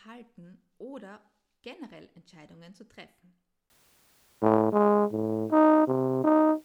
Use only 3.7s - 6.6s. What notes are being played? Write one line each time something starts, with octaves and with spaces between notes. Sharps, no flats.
A2
G#3
A2
D#4
C3
D#4